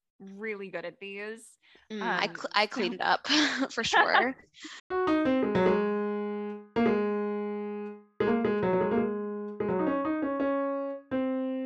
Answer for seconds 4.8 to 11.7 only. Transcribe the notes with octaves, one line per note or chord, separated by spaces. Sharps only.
F#4
D#4
C4
G#3
F#3
G#3
A#3
G#3
G#3
A#3
G#3
F#3
F#3
G#3
A#3
G#3
G#3
F#3
D#4
C#4
D#4
C#4
C#4
C4